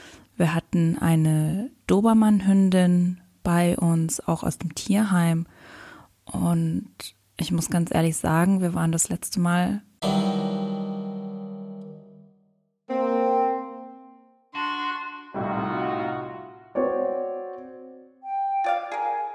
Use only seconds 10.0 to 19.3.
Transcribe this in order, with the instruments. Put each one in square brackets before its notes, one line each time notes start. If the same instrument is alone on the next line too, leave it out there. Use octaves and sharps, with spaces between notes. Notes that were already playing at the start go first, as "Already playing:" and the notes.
[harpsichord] D#3 E3 F#3 G3 D4 D#4
[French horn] A#3 [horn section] C4
[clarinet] D4 [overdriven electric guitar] F#4 [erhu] C6
[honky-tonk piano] C2 A2 G3 [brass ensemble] D#4 F4 F#4
[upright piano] C4 F#4 C#5 D5
[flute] G5
[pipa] F4 D5 F5
[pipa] G#4 A#4 [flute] G#5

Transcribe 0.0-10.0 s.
Wir hatten eine Dobermann-Hündin bei uns, auch aus dem Tierheim. Und ich muss ganz ehrlich sagen, wir waren das letzte Mal